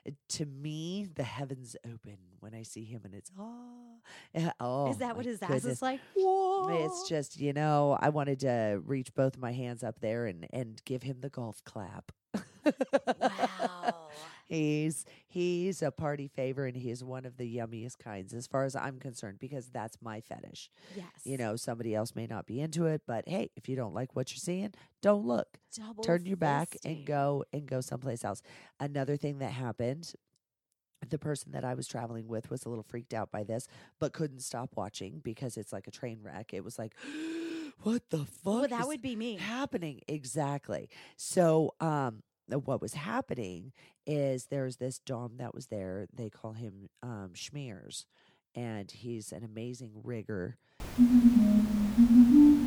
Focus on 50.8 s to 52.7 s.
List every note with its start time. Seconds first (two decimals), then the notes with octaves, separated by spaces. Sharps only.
50.98 B3
51.11 B3
51.23 A#3
51.35 G#3
51.97 A#3
52.14 B3
52.31 D4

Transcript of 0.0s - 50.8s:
to me, the heavens open when I see him, and it's oh, oh, is that what his ass goodness. is like? Whoa. It's just you know, I wanted to reach both my hands up there and and give him the golf clap. Wow. He's he's a party favor and he's one of the yummiest kinds as far as I'm concerned because that's my fetish. Yes. You know, somebody else may not be into it, but hey, if you don't like what you're seeing, don't look. Double Turn your back fisting. and go and go someplace else. Another thing that happened the person that I was traveling with was a little freaked out by this, but couldn't stop watching because it's like a train wreck. It was like, what the fuck? Well, that is would be me. happening? Exactly. So um what was happening is there's this dom that was there. They call him um schmears. And he's an amazing rigger